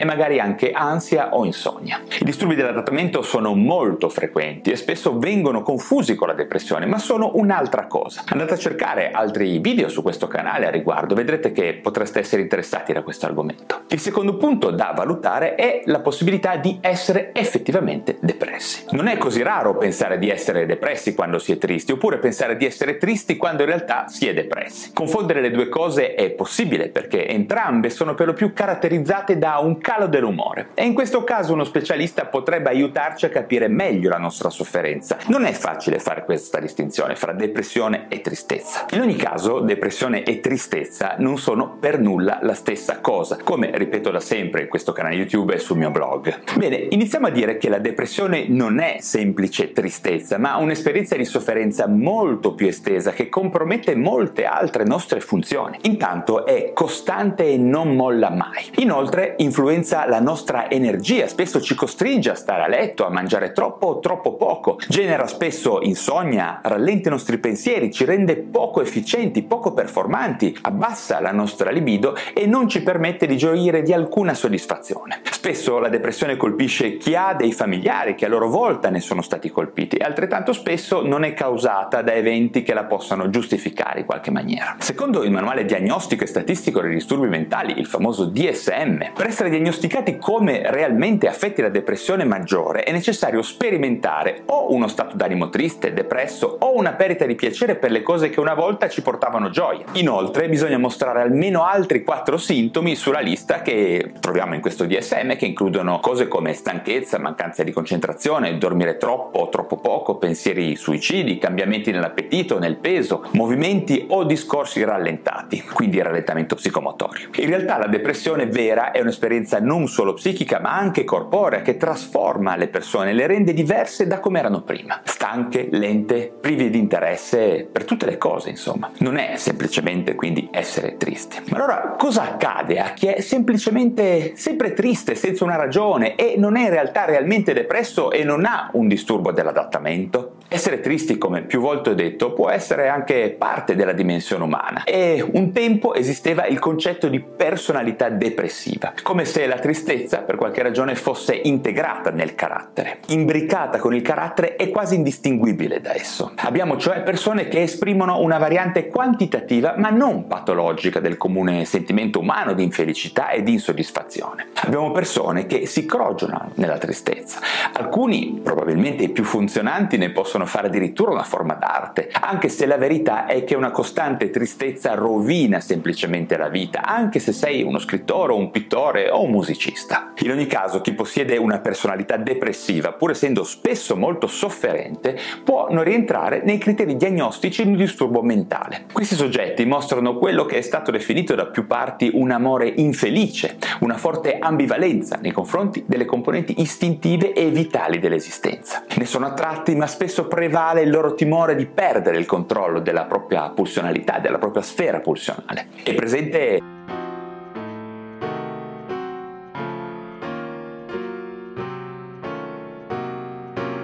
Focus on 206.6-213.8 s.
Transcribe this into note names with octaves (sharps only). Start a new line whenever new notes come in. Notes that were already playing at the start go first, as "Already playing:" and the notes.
Already playing: F3 C4 F4
F3 C4 D#4 F#4
A2 A3 D#4
C3 D#3 A3 D#4 F#4
F#3 C4 F#4
C#3 F3 A3
D#3 A#3 C#4 F4
F#3 A#3 F4
C3 F#3 C4
D#3 A3 C#4 F4
C3 F#3 A#3 D#4 F#4
C3 F#3 A#3 C#4 F4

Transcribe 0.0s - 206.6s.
e magari anche ansia o insonnia. I disturbi dell'adattamento sono molto frequenti e spesso vengono confusi con la depressione, ma sono un'altra cosa. Andate a cercare altri video su questo canale a riguardo, vedrete che potreste essere interessati da questo argomento. Il secondo punto da valutare è la possibilità di essere effettivamente depressi. Non è così raro pensare di essere depressi quando si è tristi, oppure pensare di essere tristi quando in realtà si è depressi. Confondere le due cose è possibile perché entrambe sono per lo più caratterizzate da un calo dell'umore e in questo caso uno specialista potrebbe aiutarci a capire meglio la nostra sofferenza. Non è facile fare questa distinzione fra depressione e tristezza. In ogni caso, depressione e tristezza non sono per nulla la stessa cosa, come ripeto da sempre in questo canale YouTube e sul mio blog. Bene, iniziamo a dire che la depressione non è semplice tristezza, ma un'esperienza di sofferenza molto più estesa che compromette molte altre nostre funzioni. Intanto è costante e non molla mai. Inoltre influenza la nostra energia, spesso ci costringe a stare a letto, a mangiare troppo o troppo poco, genera spesso insonnia, rallenta i nostri pensieri, ci rende poco efficienti, poco performanti, abbassa la nostra libido e non ci permette di gioire di alcuna soddisfazione. Spesso la depressione colpisce chi ha dei familiari che a loro volta ne sono stati colpiti e altrettanto spesso non è causata da eventi che la possano giustificare in qualche maniera. Secondo il manuale diagnostico e statistico dei disturbi mentali, il famoso DSM, per essere diagnosticati come realmente affetti da depressione maggiore è necessario sperimentare o uno stato d'animo triste, depresso o una perdita di piacere per le cose che una volta ci portavano gioia. Inoltre bisogna mostrare almeno altri quattro sintomi sulla lista che troviamo in questo DSM che includono cose come stanchezza, mancanza di concentrazione, dormire troppo o troppo poco, pensieri suicidi, cambiamenti nell'appetito, nel peso, movimenti o discorsi rallentati, quindi rallentamento psicomotorio. In realtà la depressione vera è un'esperienza non solo psichica ma anche corporea che trasforma le persone, le rende diverse da come erano prima, stanche, lente, privi di interesse per tutte le cose, insomma. Non è semplicemente quindi essere tristi. Ma allora cosa accade a chi è semplicemente sempre triste senza una ragione e non è in realtà realmente depresso e non ha un disturbo dell'adattamento? Essere tristi, come più volte ho detto, può essere anche parte della dimensione umana e un tempo esisteva il concetto di personalità depressiva, come se la tristezza per qualche ragione fosse integrata nel carattere, imbricata con il carattere e quasi indistinguibile da esso. Abbiamo cioè persone che esprimono una variante quantitativa ma non patologica del comune sentimento umano di infelicità e di insoddisfazione. Abbiamo persone che si crogionano nella tristezza. Alcuni, probabilmente i più funzionanti, ne possono possono fare addirittura una forma d'arte, anche se la verità è che una costante tristezza rovina semplicemente la vita, anche se sei uno scrittore, un pittore o un musicista. In ogni caso, chi possiede una personalità depressiva, pur essendo spesso molto sofferente, può non rientrare nei criteri diagnostici di un disturbo mentale. Questi soggetti mostrano quello che è stato definito da più parti un amore infelice, una forte ambivalenza nei confronti delle componenti istintive e vitali dell'esistenza. Ne sono attratti, ma spesso prevale il loro timore di perdere il controllo della propria pulsionalità, della propria sfera pulsionale. È presente